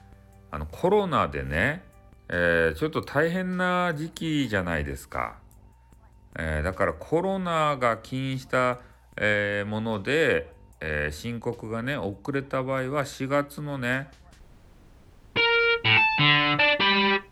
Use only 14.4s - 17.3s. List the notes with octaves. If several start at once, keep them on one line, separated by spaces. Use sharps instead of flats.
A#4
A2
A5
D3
D5 A5
G4 B5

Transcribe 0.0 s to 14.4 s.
あのコロナでね、えー、ちょっと大変な時期じゃないですか、えー、だからコロナが起因した、えー、もので えー、申告がね遅れた場合は4月のね、